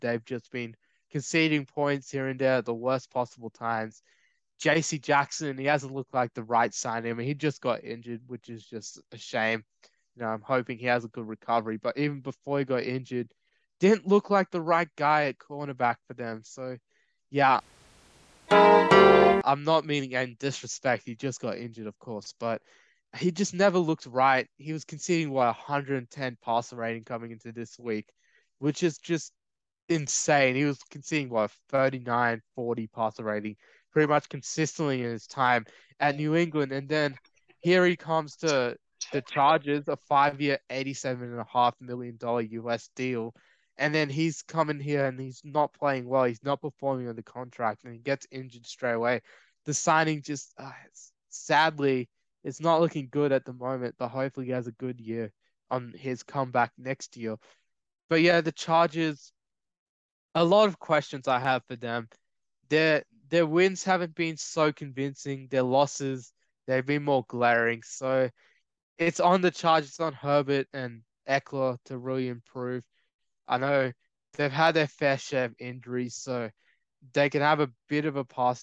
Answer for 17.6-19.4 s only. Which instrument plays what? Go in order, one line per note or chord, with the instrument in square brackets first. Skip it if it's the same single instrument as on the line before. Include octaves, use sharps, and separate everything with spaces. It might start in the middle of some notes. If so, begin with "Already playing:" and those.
[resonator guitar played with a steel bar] F#2 [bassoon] G#3 [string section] E4 A#4
[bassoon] D2 [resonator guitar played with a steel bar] G3 [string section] A#3 F4 G4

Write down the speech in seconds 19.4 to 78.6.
I'm not meaning any disrespect. He just got injured, of course, but he just never looked right. He was conceding what 110 passer rating coming into this week, which is just insane. He was conceding what 39, 40 passer rating pretty much consistently in his time at New England, and then here he comes to the Chargers, a and a half million dollar US deal, and then he's coming here and he's not playing well. He's not performing on the contract, and he gets injured straight away. The signing just uh, sadly, it's not looking good at the moment. But hopefully, he has a good year on his comeback next year. But yeah, the Chargers. A lot of questions I have for them. Their their wins haven't been so convincing. Their losses they've been more glaring. So it's on the Chargers, it's on Herbert and Ekeler to really improve. I know they've had their fair share of injuries, so they can have a bit of a pass